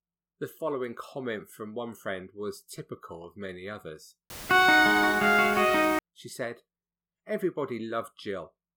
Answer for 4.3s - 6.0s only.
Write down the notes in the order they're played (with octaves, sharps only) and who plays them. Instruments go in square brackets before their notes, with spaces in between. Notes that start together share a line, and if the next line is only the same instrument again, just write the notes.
[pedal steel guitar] F#4 [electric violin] F#5
[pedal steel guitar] D#4
G#3
F#4
[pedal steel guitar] G#3 [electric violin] F5
[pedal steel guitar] F#4
[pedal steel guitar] F#4 [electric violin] D#5
[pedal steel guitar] D#4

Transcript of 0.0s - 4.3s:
The following comment from one friend was typical of many others.